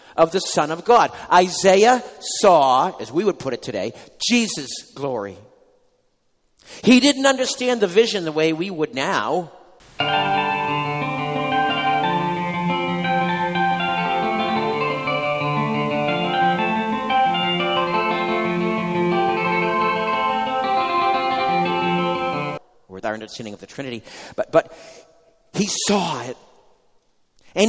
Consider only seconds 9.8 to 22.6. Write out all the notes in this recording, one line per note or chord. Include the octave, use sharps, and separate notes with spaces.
D3 F5
G5
G3 A5
G5
D3 A5
D3
D3
D3
C4
D3
C4
D3 G5
C4 F5
G5
D3
F3 A5
F3
F3
F3
C4
F3
F3 G5
F3
A5
F3
F3 G5
C4
F5
F3
A4
C4 G4
A3
A3 F4
G4
D3 A4
D3
C5
C4
D3 D5
D3
D3
A3
D3
D3
F3 F5
C4
G5
F3
A3 A5
A3
C4
C4 G5
F3
F5
F3
C4 D5
F3 C5
C5
A3 A4
C4 F4
A3
F3
A3
F3
F3
A3 G4
F3
A4
F3 C5
A4
A3 C5
A3 A4
C5
A3
C5
C4 A4
C4
C4
C4 G4
F4
C4
F4
C4 G4
C4 F4
C4 F4
G4
F3
C4 A4
F3
C4
C4
D3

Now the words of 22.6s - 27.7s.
with our understanding of the Trinity, but, but he saw it. And